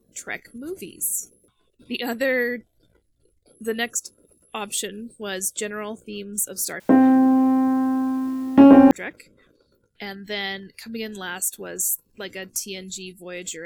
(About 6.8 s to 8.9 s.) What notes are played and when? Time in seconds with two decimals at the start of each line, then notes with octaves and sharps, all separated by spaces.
6.89 C4
8.58 C#4
8.71 C4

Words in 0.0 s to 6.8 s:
Trek movies. The other, the next option was general themes of Star